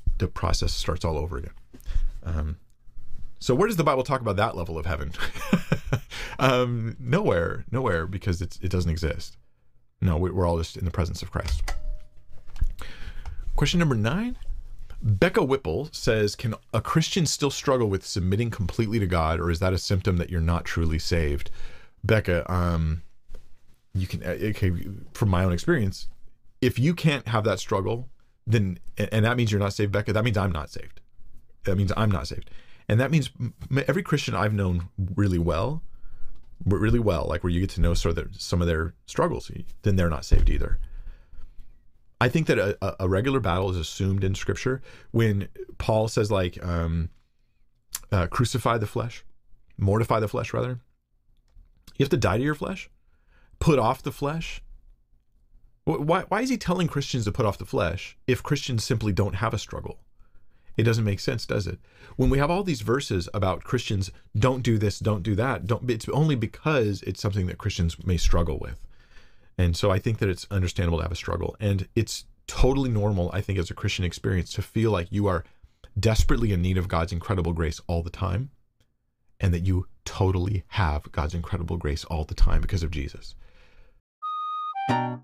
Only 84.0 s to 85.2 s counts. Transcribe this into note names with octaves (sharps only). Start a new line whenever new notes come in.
D#6
G5
B2 D4 A#5